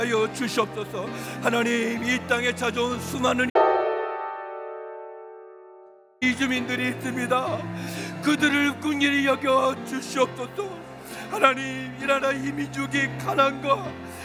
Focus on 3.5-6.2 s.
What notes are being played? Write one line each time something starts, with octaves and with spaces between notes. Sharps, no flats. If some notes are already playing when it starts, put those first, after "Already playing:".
F#4 G4 A4 D5 D#5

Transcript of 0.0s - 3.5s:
하여 주시옵소서. 하나님 이 땅에 찾아온 수많은